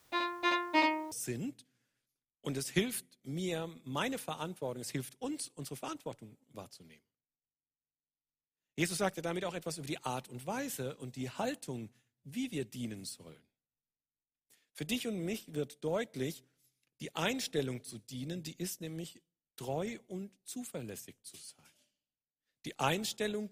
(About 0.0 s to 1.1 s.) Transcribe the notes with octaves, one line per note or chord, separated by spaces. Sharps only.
F4
F4
D#4